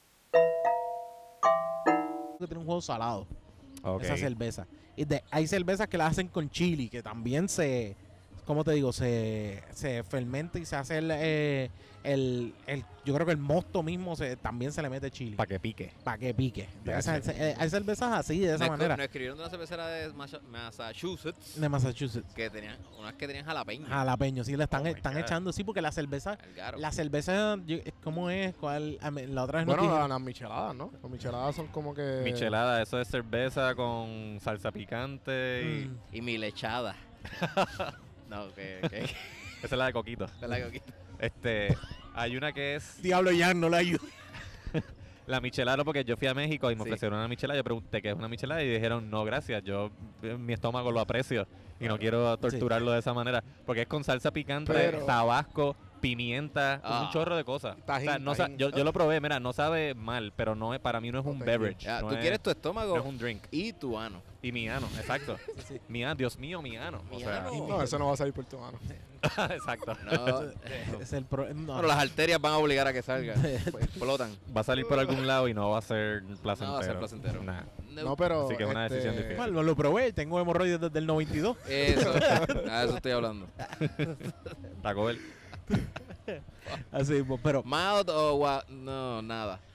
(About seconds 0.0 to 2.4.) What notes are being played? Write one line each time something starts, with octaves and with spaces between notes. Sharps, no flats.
B4 E5 B5
F5 A#5
E5 G5 C6 D6
D#4 E4 A#4 D5 F#5 B5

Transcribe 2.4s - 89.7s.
que tiene un juego salado, Ok. esa cerveza. Y de, hay cervezas que la hacen con chili, que también se, ¿cómo te digo? Se, se fermenta y se hace el, eh, el, el- yo creo que el mosto mismo se, también se le mete chili. Para que pique. Para que pique. Esa- hay cervezas así, de esa Nos, manera. nos escribieron de una cervecera de Massachusetts De Massachusetts. que tenían, unas que tenían jalapeño. Jalapeño, sí, le están, Oh están echando, sí, porque la cerveza, la cerveza, ¿cómo es? ¿Cuál? La otra vez Bueno, las micheladas, ¿no? Las micheladas son como que... Michelada, eso es cerveza con salsa picante. y- Mm. Y mi lechada. no, que. que, Esa es la de coquito. que la que- Este, hay una que es Diablo, ya no la ayudo. la michelada porque yo fui a México y me Sí. ofrecieron una michelada. Yo pregunté qué es una michelada y dijeron no, gracias. Yo eh, mi estómago lo aprecio y no quiero torturarlo de esa manera porque es con salsa picante, Pero- tabasco, pimienta, Ah. un chorro de cosas. Tajín, O sea, no sa- tajín. yo, yo lo probé, mira, no sabe mal, pero no es, para mí no es un No, beverage. Ya, no tú es- quieres tu estómago no es un drink. y tu ano. Y mi ano, exacto. Mi ano, Dios mío, mi ano. O Mi sea, ano. No, eso no va a salir por tu mano. exacto. No, Es el pro- no. pero las arterias van a obligar a que salga. Pues, explotan. Va a salir por algún lado y no va a ser placentero. No va a ser placentero. Nah. No, pero... Así que es una este, decisión difícil. Bueno, lo probé, tengo hemorroides desde el 92. Eso. A eso estoy hablando. Taco Bell. Así, pero Mild o gua- No, nada.